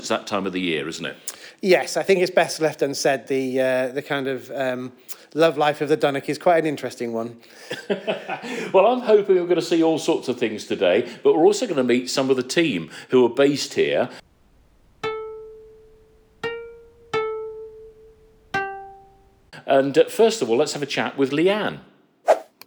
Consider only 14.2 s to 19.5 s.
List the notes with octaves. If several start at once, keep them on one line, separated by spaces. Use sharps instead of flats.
A4
A#4
A4
G4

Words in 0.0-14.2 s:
It's that time of the year, isn't it? Yes, I think it's best left unsaid. The uh, the kind of um, love life of the Dunnock is quite an interesting one. Well, I'm hoping we're going to see all sorts of things today, but we're also going to meet some of the team who are based here.